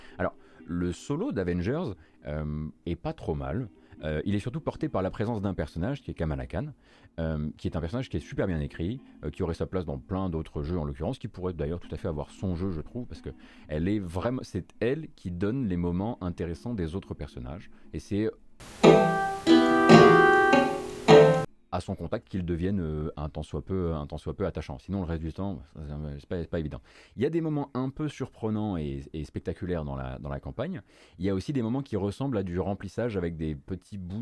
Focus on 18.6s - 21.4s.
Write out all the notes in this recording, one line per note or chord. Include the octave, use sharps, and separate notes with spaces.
E3 G3 A3 G4
B3 E4 G4
A1 D2 F4 F#4 G#4
C#4
D3 D#3 A3 C4